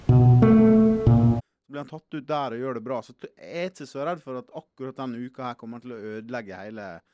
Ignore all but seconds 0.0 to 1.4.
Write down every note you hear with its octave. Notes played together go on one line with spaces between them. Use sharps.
B2
A3
A#2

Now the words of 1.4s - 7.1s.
Blir han tatt ut der og gjør det bra. Så jeg er ikke så redd for at akkurat denne uka her kommer til å ødelegge hele